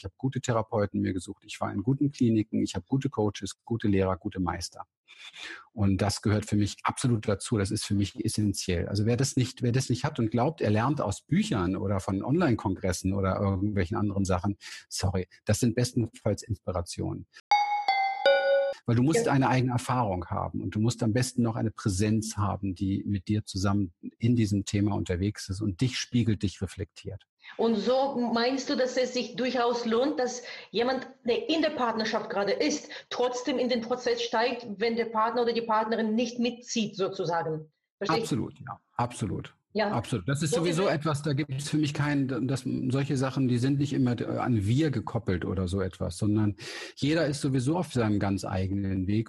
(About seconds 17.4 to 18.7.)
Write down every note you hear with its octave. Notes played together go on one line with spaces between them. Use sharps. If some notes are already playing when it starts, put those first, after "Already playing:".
G#5
G5
C#5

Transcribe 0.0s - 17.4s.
habe gute Therapeuten mir gesucht, ich war in guten Kliniken, ich habe gute Coaches, gute Lehrer, gute Meister. Und das gehört für mich absolut dazu. Das ist für mich essentiell. Also wer das nicht, wer das nicht hat und glaubt, er lernt aus Büchern oder von Online-Kongressen oder irgendwelchen anderen Sachen, sorry, das sind bestenfalls Inspirationen.